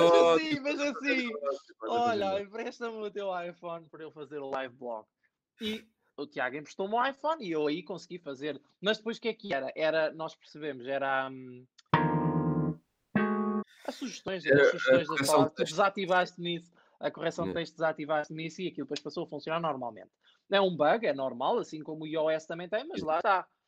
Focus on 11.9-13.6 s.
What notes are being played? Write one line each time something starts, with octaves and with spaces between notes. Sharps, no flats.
E2 D3 D#3 F3 A#3 A#5
G#3 A3 F#4 G#4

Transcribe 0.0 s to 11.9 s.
Mas assim, mas assim, olha, empresta-me o teu iPhone para eu fazer o live blog. E o Tiago emprestou-me o iPhone e eu aí consegui fazer. Mas depois o que é que era? Era, nós percebemos, era hum,